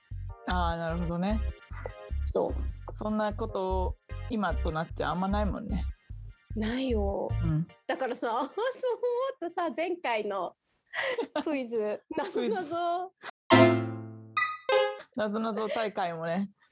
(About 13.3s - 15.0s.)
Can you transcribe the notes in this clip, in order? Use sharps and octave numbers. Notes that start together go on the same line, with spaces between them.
A2 C4 F4 E5 A#5 C6
D#6 B6
G#4 C5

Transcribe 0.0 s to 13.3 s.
ああなるほどね。そう。そんなことを今となっちゃあんまないもんね。ないよ。うん。だからさそう思うとさ前回のクイズ「なぞなぞ